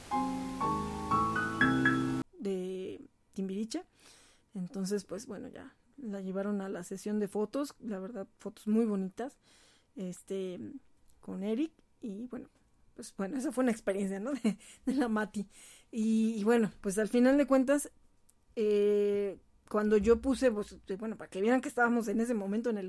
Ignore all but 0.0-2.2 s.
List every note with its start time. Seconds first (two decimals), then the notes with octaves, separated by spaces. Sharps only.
0.11 C3 F#3 C4 G#5 C6
0.61 D#2 D#3 G#3 A5 C#6
1.11 A2 E3 A3 C#6 E6
1.35 D#6 F#6
1.60 C2 C3 E3 A3 E6 G#6
1.85 E6 G#6